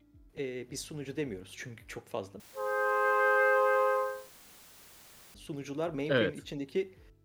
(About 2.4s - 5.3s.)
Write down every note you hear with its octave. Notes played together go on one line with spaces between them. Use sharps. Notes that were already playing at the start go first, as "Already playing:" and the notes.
G#4 C5